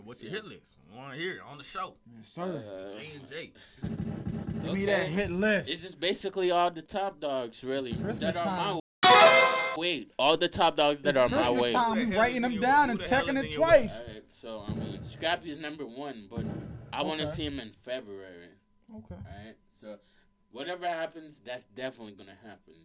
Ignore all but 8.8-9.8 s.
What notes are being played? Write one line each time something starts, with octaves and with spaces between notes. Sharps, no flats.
F#4
B4
G#4
E5
C5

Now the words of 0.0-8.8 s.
What's your, hit list? We want to hear it on the show. yes, sir. Uh, J and J. Give me that hit list. It's just basically all the top dogs, really, It's Christmas that are my time.